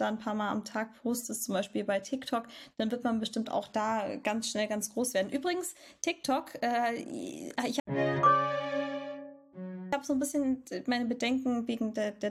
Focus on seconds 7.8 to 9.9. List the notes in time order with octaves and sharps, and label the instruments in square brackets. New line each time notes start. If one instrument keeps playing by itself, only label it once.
[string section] C#3 F4 D#5
[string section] C#4 D5 [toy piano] C#5 D6
[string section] F#3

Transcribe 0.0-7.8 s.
da ein paar Mal am Tag postest, zum Beispiel bei TikTok, dann wird man bestimmt auch da ganz schnell ganz groß werden. Übrigens, TikTok, äh, ich